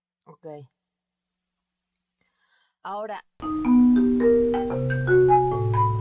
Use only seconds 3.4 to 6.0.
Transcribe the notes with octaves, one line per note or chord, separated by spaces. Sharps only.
D#4
B3
G4
A#4
G5
C3
G6
F#4
G#5
A2
B5